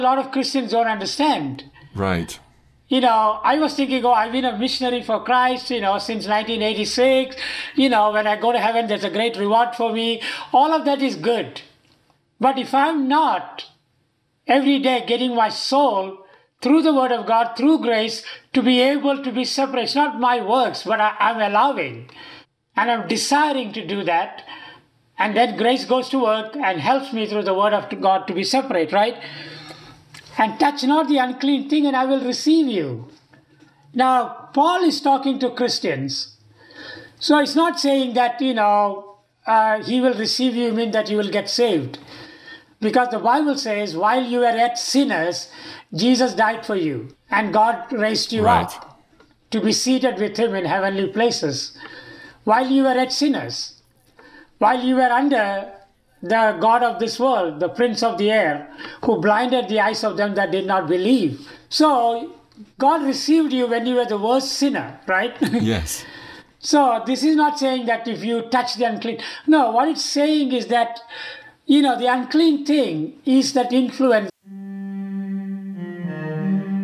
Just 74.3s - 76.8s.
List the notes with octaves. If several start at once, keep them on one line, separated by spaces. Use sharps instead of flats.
G3
F3
D#3
G3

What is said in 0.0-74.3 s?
lot of Christians don't understand. Right. You know, I was thinking, oh, I've been a missionary for Christ, you know, since 1986. You know, when I go to heaven, there's a great reward for me. All of that is good. But if I'm not every day getting my soul through the Word of God, through grace, to be able to be separate, it's not my works, but I, I'm allowing and I'm desiring to do that, And then grace goes to work and helps me through the word of God to be separate, right? And touch not the unclean thing, and I will receive you. Now, Paul is talking to Christians. So it's not saying that, you know, uh, he will receive you, mean that you will get saved. Because the Bible says, while you were yet sinners, Jesus died for you, and God raised you Right. up to be seated with him in heavenly places. While you were yet sinners, while you were under the God of this world, the Prince of the air, who blinded the eyes of them that did not believe. So, God received you when you were the worst sinner, right? Yes. So this is not saying that if you touch the unclean. No, what it's saying is that, you know, the unclean thing is that influence